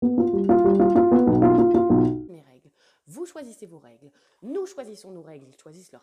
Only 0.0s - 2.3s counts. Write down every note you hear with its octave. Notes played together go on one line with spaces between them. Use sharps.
B3
F4
G3
F4
G3
F4
F4
B3
B1
F4
F4
F4
B1